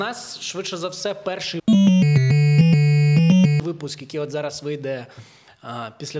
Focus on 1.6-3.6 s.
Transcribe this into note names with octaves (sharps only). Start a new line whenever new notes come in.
A3
G3
F#3
D3
C3
D3
E3
D3
E3
F#3
D3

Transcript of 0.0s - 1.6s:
нас швидше за все перший